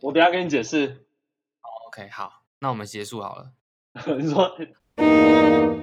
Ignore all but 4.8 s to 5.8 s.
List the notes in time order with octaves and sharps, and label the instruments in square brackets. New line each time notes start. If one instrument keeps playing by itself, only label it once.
[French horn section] E2 G2 A#3 [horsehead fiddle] D#4